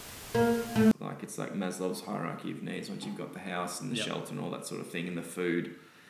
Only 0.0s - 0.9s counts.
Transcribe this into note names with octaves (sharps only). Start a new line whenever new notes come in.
A#3
A3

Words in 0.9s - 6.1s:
Like it's like Maslow's hierarchy of needs. Once you've got the house and the Yep. shelter and all that sort of thing and the food,